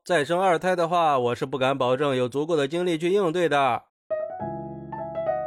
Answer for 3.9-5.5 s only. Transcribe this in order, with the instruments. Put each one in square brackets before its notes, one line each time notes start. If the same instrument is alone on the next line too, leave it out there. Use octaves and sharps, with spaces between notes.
[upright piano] D#5
E5
F#5
C#2 C#3 E3 E5 G#5
A5
E5 G#5
E5
D#5 F#5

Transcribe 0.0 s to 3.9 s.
再生二胎的话，我是不敢保证有足够的精力去应对的。